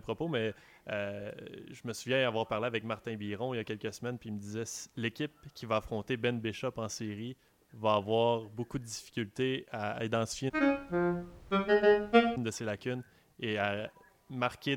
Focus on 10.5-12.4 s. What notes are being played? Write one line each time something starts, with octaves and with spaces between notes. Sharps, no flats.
D#4
C#4
F3
G3
G#3
G#3
A#3